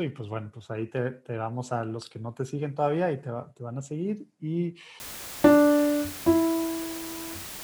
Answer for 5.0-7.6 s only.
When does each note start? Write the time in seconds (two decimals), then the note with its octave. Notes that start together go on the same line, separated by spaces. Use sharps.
5.44 D4
6.26 E4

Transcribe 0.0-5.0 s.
Y pues bueno, pues ahí te, te, vamos a los que no te siguen todavía y te, te van a seguir. Y